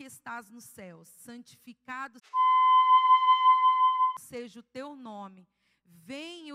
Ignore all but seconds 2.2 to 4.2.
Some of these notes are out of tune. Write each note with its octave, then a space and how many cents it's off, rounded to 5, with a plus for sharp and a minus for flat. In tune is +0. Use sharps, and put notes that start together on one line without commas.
C6 -40